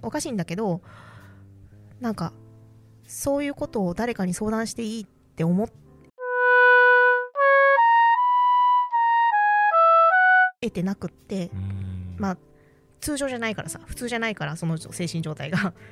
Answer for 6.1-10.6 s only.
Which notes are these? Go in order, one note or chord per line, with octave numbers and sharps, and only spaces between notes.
B4
C#5
A#5
B5
A#5
G#5
E5
F#5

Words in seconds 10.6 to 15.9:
なくってまあ通常じゃないからさ普通じゃないからその精神状態が